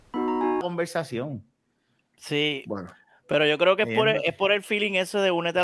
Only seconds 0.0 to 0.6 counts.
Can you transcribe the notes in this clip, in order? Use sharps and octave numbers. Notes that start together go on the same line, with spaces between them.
B3 D#4 F#4 B5
A#5
D#4 F#4 G#5